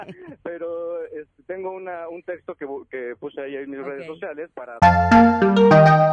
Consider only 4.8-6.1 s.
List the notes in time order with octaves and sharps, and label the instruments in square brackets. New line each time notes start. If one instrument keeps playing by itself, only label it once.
[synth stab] F2 F5 A5
A#3 F5 A5
G3
A#4
D#3 D#5 G5
D#5 G5